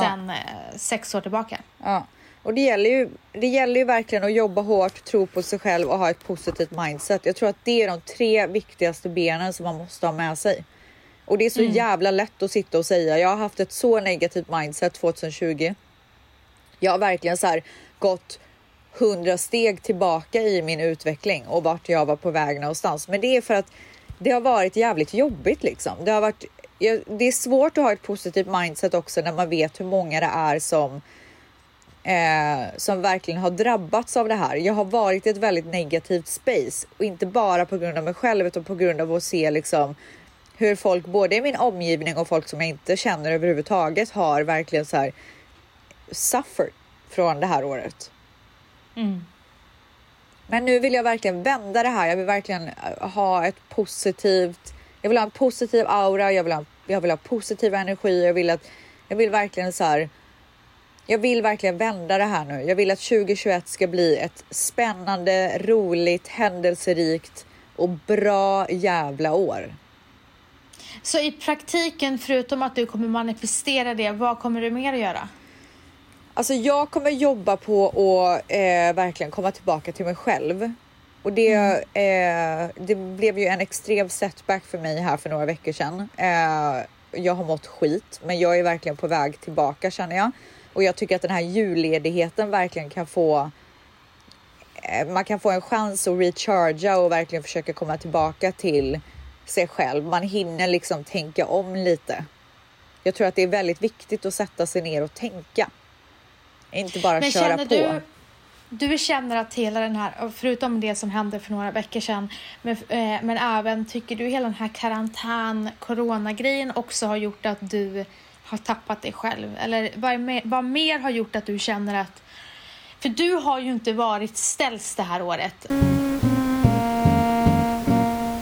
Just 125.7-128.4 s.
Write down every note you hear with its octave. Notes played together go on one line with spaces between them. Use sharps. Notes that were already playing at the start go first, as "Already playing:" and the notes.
Already playing: C#4
F2 C#3 F#3
A#2 G#3 C4 C#4
A#2 G#3 A#3 C#4
F2 D#3 G#3 C#4
F2 D#3 G#3 C#4
A#2 F#3 A#3 C#4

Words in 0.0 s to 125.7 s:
sen eh, sex år tillbaka. Ja. Och det gäller, ju, det gäller ju verkligen att jobba hårt, tro på sig själv och ha ett positivt mindset. Jag tror att det är de tre viktigaste benen som man måste ha med sig. Och det är så jävla lätt att sitta och säga. Jag har haft ett så negativt mindset 2020. Jag har verkligen så här gått hundra steg tillbaka i min utveckling och vart jag var på väg någonstans. Men det är för att det har varit jävligt jobbigt liksom. Det har varit. Det är svårt att ha ett positivt mindset också när man vet hur många det är som eh, som verkligen har drabbats av det här. Jag har varit i ett väldigt negativt space och inte bara på grund av mig själv utan på grund av att se liksom hur folk både i min omgivning och folk som jag inte känner överhuvudtaget har verkligen så här suffered från det här året. Mm. Men nu vill jag verkligen vända det här. Jag vill verkligen eh, ha ett positivt. Jag vill ha en positiv aura. Jag vill ha, jag vill ha positiv energi. Jag vill att jag vill verkligen så här. Jag vill verkligen vända det här nu. Jag vill att 2021 ska bli ett spännande, roligt, händelserikt och bra jävla år. Så i praktiken, förutom att du kommer manifestera det, vad kommer du mer att göra? Alltså jag kommer jobba på att eh, verkligen komma tillbaka till mig själv. Och det, eh, det blev ju en extrem setback för mig här för några veckor sedan. Eh, jag har mått skit, men jag är verkligen på väg tillbaka känner jag. Och jag tycker att den här julledigheten verkligen kan få eh, man kan få en chans att recharga och verkligen försöka komma tillbaka till sig själv. Man hinner liksom tänka om lite. Jag tror att det är väldigt viktigt att sätta sig ner och tänka. Inte bara Men köra på. du, du känner att hela den här, förutom det som hände för några veckor sedan, men, eh, men även tycker du hela den här karantän, coronagrejen också har gjort att du har tappat dig själv? Eller vad, mer, vad mer har gjort att du känner att för du har ju inte varit ställs det här året.